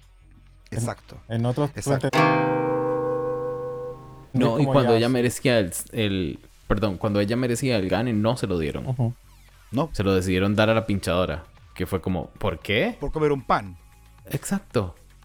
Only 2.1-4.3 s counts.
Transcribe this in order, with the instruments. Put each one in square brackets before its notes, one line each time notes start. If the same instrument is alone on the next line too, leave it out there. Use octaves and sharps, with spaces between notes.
[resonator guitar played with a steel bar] C3 D#3 A#3 [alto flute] B4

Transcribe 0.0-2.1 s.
Exacto. En otros Exacto.